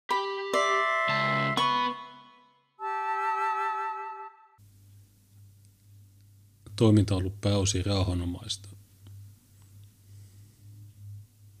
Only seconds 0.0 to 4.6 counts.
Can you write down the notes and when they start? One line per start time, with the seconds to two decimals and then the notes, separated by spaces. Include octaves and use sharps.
0.10 G4 B5
0.53 D5 E5 C6
1.09 C#2 A5
1.57 B3 B5 C#6
2.79 G4 A5 E6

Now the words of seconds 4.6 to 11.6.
Toiminta on ollut pääosin rauhanomaista.